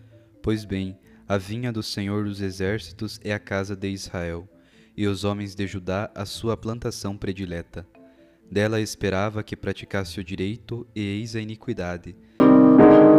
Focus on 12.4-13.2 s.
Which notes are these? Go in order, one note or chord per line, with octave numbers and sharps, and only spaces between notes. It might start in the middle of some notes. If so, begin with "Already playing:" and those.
Already playing: C3 D#3 G3 C4
D3 D#3 G#3 D#4